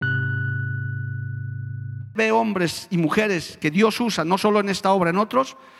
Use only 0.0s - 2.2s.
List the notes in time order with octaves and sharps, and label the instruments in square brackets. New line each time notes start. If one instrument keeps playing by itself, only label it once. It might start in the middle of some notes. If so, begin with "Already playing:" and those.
[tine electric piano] G#2 C3 F#6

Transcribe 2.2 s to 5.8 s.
ve hombres y mujeres que Dios usa, no solo en esta obra, en otros,